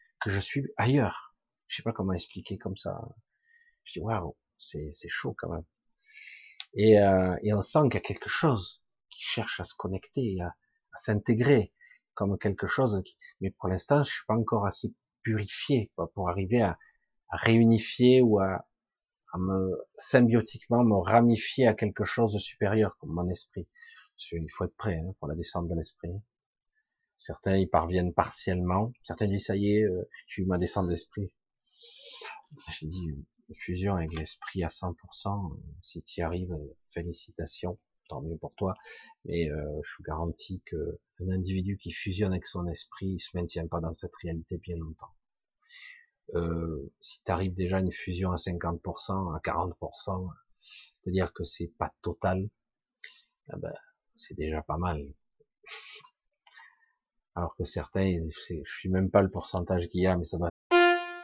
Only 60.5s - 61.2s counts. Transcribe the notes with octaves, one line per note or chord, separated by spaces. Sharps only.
F4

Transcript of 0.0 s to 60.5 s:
que je suis ailleurs. Je sais pas comment expliquer comme ça. Je dis waouh, c'est chaud quand même. Et, euh, et on sent qu'il y a quelque chose qui cherche à se connecter, à, à s'intégrer comme quelque chose. Qui... Mais pour l'instant, je suis pas encore assez purifié quoi, pour arriver à, réunifier ou à, à, me symbiotiquement me ramifier à quelque chose de supérieur comme mon esprit. Il faut être prêt hein, pour la descente de l'esprit. Certains y parviennent partiellement. Certains disent ça y est, euh, j'ai eu ma descente d'esprit. J'ai dit fusion avec l'esprit à 100%. Si tu y arrives, félicitations, tant mieux pour toi. Mais euh, je vous garantis que un individu qui fusionne avec son esprit, il se maintient pas dans cette réalité bien longtemps. Euh, si tu arrives déjà à une fusion à 50%, à 40%, c'est-à-dire que c'est pas total, eh ben, c'est déjà pas mal. Alors que certains, je suis même pas le pourcentage qu'il y a, mais ça doit